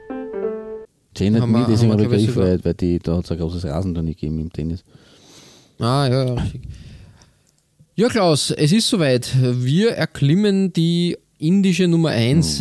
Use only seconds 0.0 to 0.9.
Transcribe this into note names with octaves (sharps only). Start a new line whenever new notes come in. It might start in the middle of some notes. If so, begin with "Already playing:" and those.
Already playing: A4
C4
G3
A3